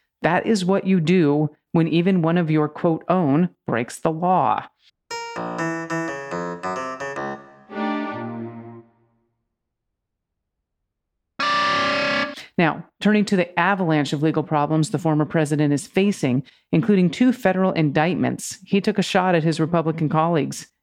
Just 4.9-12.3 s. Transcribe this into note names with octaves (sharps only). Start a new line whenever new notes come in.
A#4
A#1
E3
E3
C#3
F2
F#2
C3
C#3
C#2
A3 D4 D#4 G4
A#2
C#4 D5